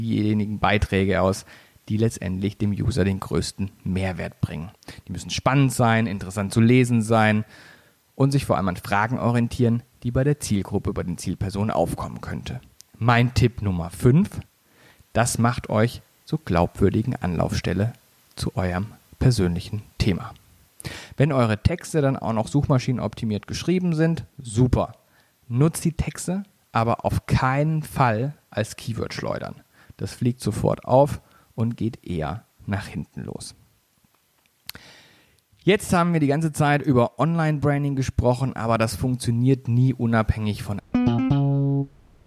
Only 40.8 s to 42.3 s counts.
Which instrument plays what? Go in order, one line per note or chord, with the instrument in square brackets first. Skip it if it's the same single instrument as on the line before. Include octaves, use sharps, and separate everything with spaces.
[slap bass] B3
A#2
C4
C#3